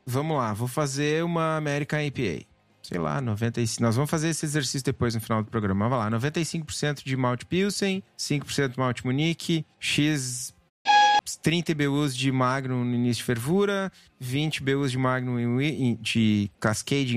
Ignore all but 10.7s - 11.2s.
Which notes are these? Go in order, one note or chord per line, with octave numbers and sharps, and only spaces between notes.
G#5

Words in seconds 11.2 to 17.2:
30 BUs de Magnum no início de fervura, 20 BUs de Magnum em de Cascade